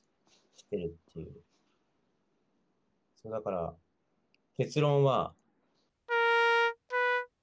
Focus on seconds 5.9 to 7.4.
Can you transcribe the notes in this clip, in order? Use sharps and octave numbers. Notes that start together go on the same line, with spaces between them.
A#4
B4